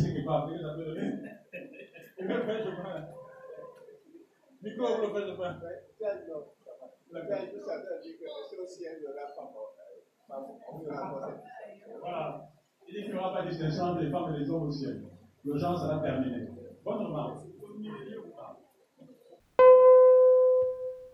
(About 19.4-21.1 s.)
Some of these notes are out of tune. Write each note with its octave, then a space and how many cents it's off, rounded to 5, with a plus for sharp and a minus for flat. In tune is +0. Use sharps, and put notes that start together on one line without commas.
C5 -45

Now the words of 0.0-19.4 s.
quelque part. Peut-être ça peut donner. Et le fait, je prends. Le je prends. Voilà. Il dit qu'il n'y aura pas de distinction les femmes et les hommes au ciel. Le genre sera terminé. Bonne remarque.